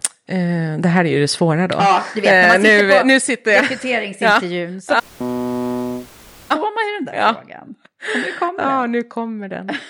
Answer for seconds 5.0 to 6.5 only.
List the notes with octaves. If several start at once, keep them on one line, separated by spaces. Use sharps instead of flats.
B2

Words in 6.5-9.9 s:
får man ju den där Ja. frågan. Nu kommer Ja, den. nu kommer den.